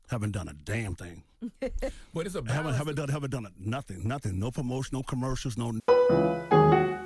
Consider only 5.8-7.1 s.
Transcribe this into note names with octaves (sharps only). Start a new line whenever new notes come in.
B4 B5
C#2 C#3 E3
E1 D#2 D#3 F#3 G#4 G#5
F#4 F#5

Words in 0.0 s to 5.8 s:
Haven't done a damn thing. But it's a haven't haven't done haven't done nothing nothing no promotion no commercials no